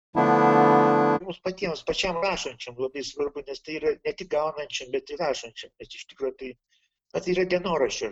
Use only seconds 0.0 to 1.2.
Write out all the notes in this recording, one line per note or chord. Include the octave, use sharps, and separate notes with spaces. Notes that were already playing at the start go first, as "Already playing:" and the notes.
D3 F3 A3 B3 D4 E4